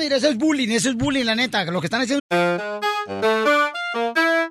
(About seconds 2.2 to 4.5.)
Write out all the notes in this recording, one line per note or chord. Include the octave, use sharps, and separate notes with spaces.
F3
G#3
G#4
G2
A3
D4
F5
A#3
E4